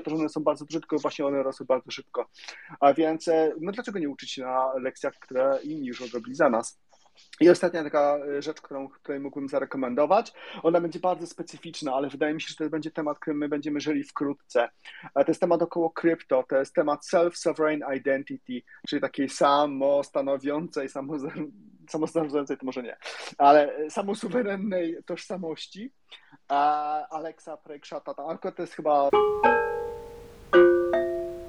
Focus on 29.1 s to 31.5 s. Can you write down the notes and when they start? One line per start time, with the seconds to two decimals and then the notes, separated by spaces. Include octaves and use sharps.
29.13 G#4 G#5 C6 D6
29.43 A#4 B4 C#5 D5 G#5 A5
30.53 F4 C5 C#5 D6
30.93 E5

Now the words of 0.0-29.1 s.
to, że one są bardzo duże, tylko właśnie one rosły bardzo szybko. A więc, e, no dlaczego nie uczyć się na lekcjach, które inni już odrobili za nas? I ostatnia taka e, rzecz, którą której mógłbym zarekomendować, ona będzie bardzo specyficzna, ale wydaje mi się, że to będzie temat, którym my będziemy żyli wkrótce. To jest temat około krypto, to jest temat self-sovereign identity, czyli takiej samostanowiącej, samostanowiącej to może nie, ale samosuwerennej tożsamości Alexa Prekshata. Anko to jest chyba